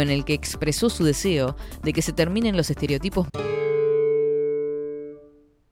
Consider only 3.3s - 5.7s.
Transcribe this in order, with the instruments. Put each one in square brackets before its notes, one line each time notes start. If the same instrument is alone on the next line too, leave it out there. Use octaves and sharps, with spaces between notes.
[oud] D3 G#4